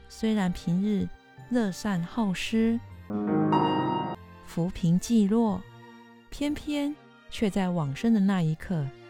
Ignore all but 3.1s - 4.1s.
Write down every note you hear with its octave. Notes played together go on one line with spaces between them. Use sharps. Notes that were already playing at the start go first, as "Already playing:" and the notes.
Already playing: G#2
D#3 F#3
C2 A#5
C3 F3